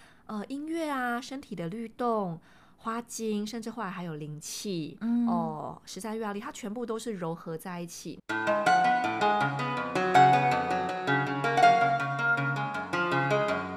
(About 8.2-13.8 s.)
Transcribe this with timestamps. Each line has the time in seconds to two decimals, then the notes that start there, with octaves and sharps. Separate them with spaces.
8.29 A2
8.47 G#3
8.66 F3 F#5
8.84 B3
9.04 A2
9.21 G#3
9.41 C#3
9.59 B3
9.77 F2
9.95 F#3
10.14 C#3 F#5
10.33 B3
10.51 F2
10.70 F#3
10.89 F#3
11.07 C#3
11.27 C#3
11.44 A#3
11.57 F#5
11.63 F#3 F5
11.81 C#3
12.00 C#3
12.19 A#3
12.37 C#3
12.56 G#3
12.74 F#2
12.93 F3
13.12 C#3
13.30 G#3
13.48 F#2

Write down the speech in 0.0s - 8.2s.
呃，音乐啊，身体的律动、花精，甚至后来还有灵气，嗯，哦，十三月亮历，它全部都是糅合在一起。